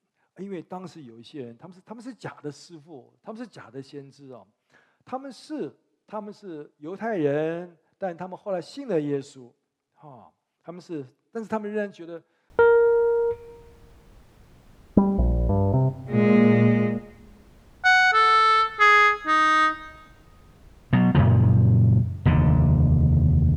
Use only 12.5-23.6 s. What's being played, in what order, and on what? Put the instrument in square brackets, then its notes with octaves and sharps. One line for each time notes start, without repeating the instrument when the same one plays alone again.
[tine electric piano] A#4
[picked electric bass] G3
A#1
G2
C3
[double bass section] A#2 [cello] G#3
[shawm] F#5
A4
G#4
D#4
[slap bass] B2 F#3
F#2 A#2 C#3 F3
F1 D#2 D3